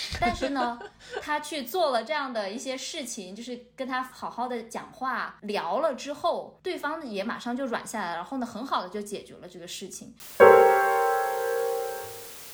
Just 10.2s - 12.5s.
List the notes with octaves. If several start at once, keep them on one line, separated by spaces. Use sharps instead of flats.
G4 A4 A#4 C5 C#5